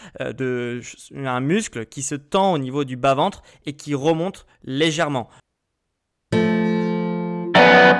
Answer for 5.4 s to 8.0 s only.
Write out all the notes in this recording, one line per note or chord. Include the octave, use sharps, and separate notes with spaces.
F3 A3
F#2 F3 B3 D5 G#5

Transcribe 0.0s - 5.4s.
de un muscle qui se tend au niveau du bas ventre et qui remonte légèrement.